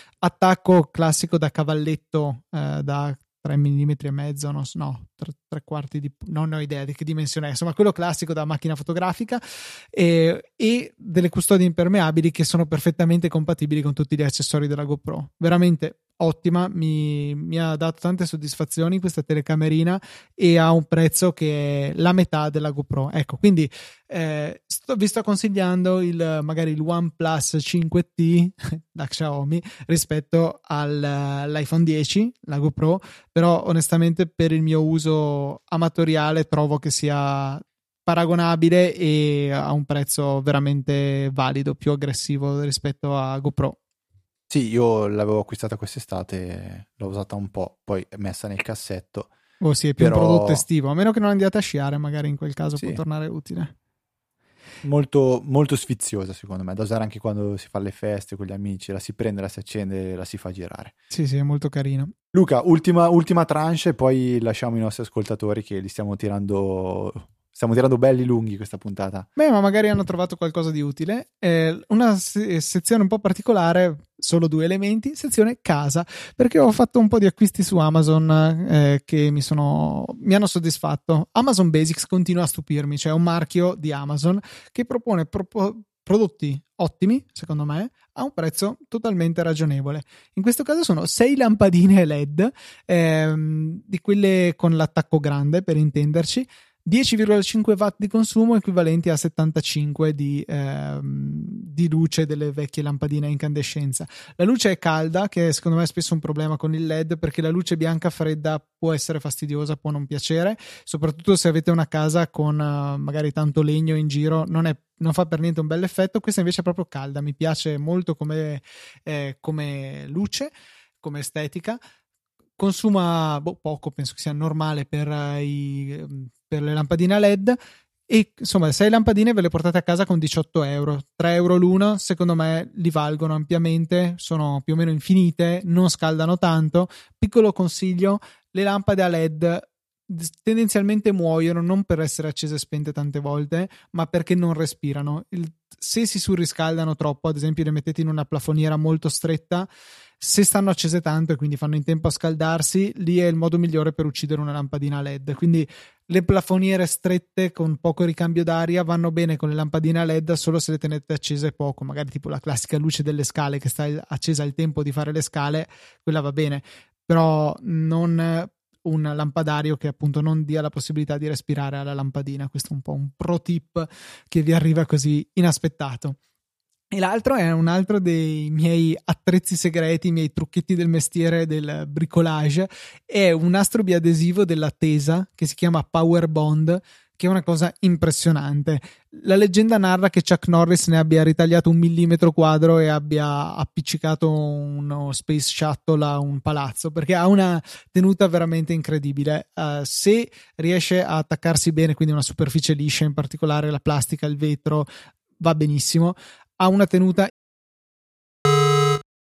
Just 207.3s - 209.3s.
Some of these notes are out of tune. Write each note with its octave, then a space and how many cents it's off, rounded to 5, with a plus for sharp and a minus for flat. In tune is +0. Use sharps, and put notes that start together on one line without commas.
D3 +0 G#4 +5 E6 -25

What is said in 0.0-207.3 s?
attacco classico da cavalletto eh, da 3 mm e mezzo, no, 3, 3, quarti di, non ho idea di che dimensione è, insomma quello classico da macchina fotografica e, e delle custodie impermeabili che sono perfettamente compatibili con tutti gli accessori della GoPro. Veramente ottima, mi, mi, ha dato tante soddisfazioni questa telecamerina e ha un prezzo che è la metà della GoPro. Ecco, quindi eh, sto, vi sto consigliando il, magari il OnePlus 5T da Xiaomi rispetto al, all'iPhone 10, la GoPro, però onestamente per il mio uso amatoriale trovo che sia paragonabile e a un prezzo veramente valido, più aggressivo rispetto a GoPro. Sì, io l'avevo acquistata quest'estate, l'ho usata un po', poi messa nel cassetto. Oh sì, è più però... un prodotto estivo, a meno che non andiate a sciare, magari in quel caso sì. può tornare utile. Molto, molto sfiziosa secondo me, da usare anche quando si fa le feste con gli amici, la si prende, la si accende, la si fa girare. Sì, sì, è molto carino. Luca, ultima, ultima tranche e poi lasciamo i nostri ascoltatori che li stiamo tirando Stiamo tirando belli lunghi questa puntata. Beh, ma magari hanno trovato qualcosa di utile. Eh, una se- sezione un po' particolare, solo due elementi, sezione casa, perché ho fatto un po' di acquisti su Amazon eh, che mi, sono, mi hanno soddisfatto. Amazon Basics continua a stupirmi, cioè un marchio di Amazon che propone pro- prodotti ottimi, secondo me, a un prezzo totalmente ragionevole. In questo caso sono 6 lampadine LED, ehm, di quelle con l'attacco grande, per intenderci, 10,5 watt di consumo equivalenti a 75 di, ehm, di, luce delle vecchie lampadine a incandescenza. La luce è calda, che secondo me è spesso un problema con il LED, perché la luce bianca fredda può essere fastidiosa, può non piacere, soprattutto se avete una casa con uh, magari tanto legno in giro, non, è, non fa per niente un bel effetto. Questa invece è proprio calda, mi piace molto come, eh, come luce, come estetica. Consuma boh, poco, penso che sia normale per, uh, i, per le lampadine a LED. E insomma 6 lampadine ve le portate a casa con 18 euro. 3 euro l'una secondo me li valgono ampiamente sono più o meno infinite non scaldano tanto. Piccolo consiglio le lampade a led tendenzialmente muoiono non per essere accese e spente tante volte ma perché non respirano Il, se si surriscaldano troppo ad esempio le mettete in una plafoniera molto stretta se stanno accese tanto e quindi fanno in tempo a scaldarsi, lì è il modo migliore per uccidere una lampadina LED. Quindi le plafoniere strette con poco ricambio d'aria vanno bene con le lampadine a LED solo se le tenete accese poco, magari tipo la classica luce delle scale che sta accesa al tempo di fare le scale, quella va bene, però non un lampadario che appunto non dia la possibilità di respirare alla lampadina. Questo è un po' un pro tip che vi arriva così inaspettato. E l'altro è un altro dei miei attrezzi segreti, i miei trucchetti del mestiere del bricolage. È un nastro biadesivo della Tesa che si chiama Power Bond, che è una cosa impressionante. La leggenda narra che Chuck Norris ne abbia ritagliato un millimetro quadro e abbia appiccicato uno Space Shuttle a un palazzo perché ha una tenuta veramente incredibile. Uh, se riesce a attaccarsi bene, quindi una superficie liscia, in particolare la plastica, il vetro, va benissimo ha una tenuta